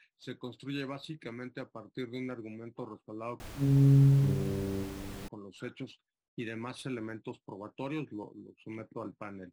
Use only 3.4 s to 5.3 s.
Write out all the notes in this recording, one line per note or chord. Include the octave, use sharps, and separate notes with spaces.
C#3
G2